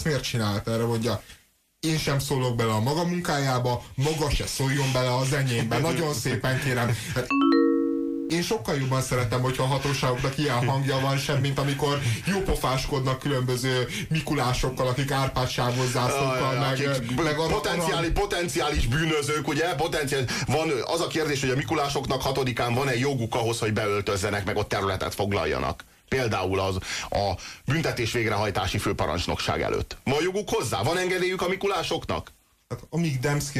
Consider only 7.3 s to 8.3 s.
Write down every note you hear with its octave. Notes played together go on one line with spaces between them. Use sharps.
C#4
E4
A#4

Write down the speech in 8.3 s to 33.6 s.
én sokkal jobban szeretem, hogyha a hatóságoknak ilyen hangja van sem, mint amikor jópofáskodnak különböző Mikulásokkal, akik árpádsávos zászlókkal, meg, meg arra- potenciális, potenciális bűnözők, ugye? Potenciális, van az a kérdés, hogy a Mikulásoknak hatodikán van-e joguk ahhoz, hogy beöltözzenek, meg ott területet foglaljanak. Például az a büntetés végrehajtási főparancsnokság előtt. Van joguk hozzá? Van engedélyük a Mikulásoknak? Hát, amíg Demszki